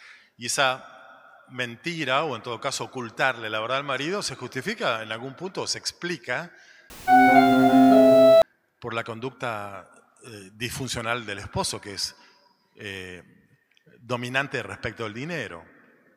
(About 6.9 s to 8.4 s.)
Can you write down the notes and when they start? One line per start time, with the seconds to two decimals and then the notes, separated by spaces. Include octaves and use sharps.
7.07 C3 F#5
7.28 C3
7.34 F5
7.48 C3
7.62 F5
7.69 C3
7.89 G#3 E5
8.10 C3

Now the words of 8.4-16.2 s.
por la conducta eh, disfuncional del esposo, que es eh, dominante respecto al dinero.